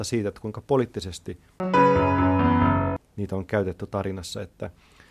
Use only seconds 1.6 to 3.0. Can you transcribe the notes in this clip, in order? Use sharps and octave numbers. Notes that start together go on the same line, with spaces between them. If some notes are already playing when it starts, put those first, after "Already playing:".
Already playing: F#3
C#3 B4
F#2
F#2
E2
F#1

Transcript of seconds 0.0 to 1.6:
siitä, että kuinka poliittisesti